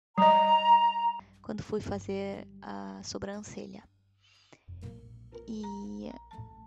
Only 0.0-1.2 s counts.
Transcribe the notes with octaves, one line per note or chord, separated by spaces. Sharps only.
G3 D#5 A#5